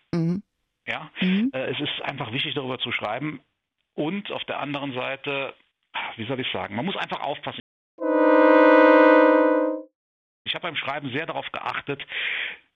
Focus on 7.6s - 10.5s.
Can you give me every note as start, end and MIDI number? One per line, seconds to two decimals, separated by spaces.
8.01 9.82 62
8.01 9.82 63
8.01 9.82 71
8.01 9.82 72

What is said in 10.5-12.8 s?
Ich habe beim Schreiben sehr darauf geachtet,